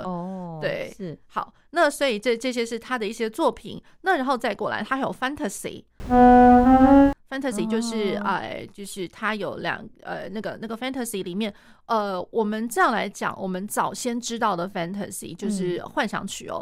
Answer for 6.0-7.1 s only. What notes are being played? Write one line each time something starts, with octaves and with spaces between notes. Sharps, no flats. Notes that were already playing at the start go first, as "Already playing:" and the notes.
B3
C4
C4
C#4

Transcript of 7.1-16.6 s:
Fantasy 就是呃，就是它有两呃，那个那个 Fantasy 里面，呃，我们这样来讲，我们早先知道的 Fantasy 就是幻想曲哦。